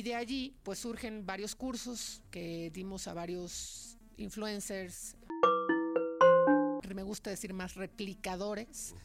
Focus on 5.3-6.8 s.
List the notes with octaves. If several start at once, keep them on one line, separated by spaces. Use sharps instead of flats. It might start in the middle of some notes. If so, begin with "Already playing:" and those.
Already playing: E4
B4 D6
E4
B4
C5 C6
D4